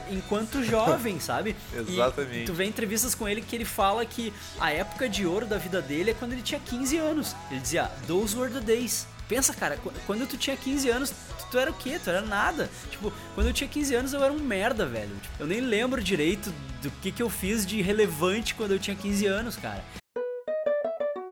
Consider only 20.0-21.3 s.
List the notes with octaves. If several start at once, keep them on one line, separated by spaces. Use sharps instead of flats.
B4
D#5
D5
E5
D5
F#4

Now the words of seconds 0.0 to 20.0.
enquanto jovem, sabe? E Exatamente. tu vê entrevistas com ele que ele fala que a época de ouro da vida dele é quando ele tinha 15 anos. Ele dizia, those were the days. Pensa, cara, qu- quando tu tinha 15 anos, tu, tu era o quê? Tu era nada. Tipo, quando eu tinha 15 anos eu era um merda, velho. Tipo, eu nem lembro direito do que que eu fiz de relevante quando eu tinha 15 anos, cara.